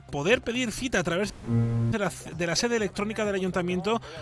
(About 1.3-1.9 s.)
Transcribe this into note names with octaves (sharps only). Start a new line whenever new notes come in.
A#2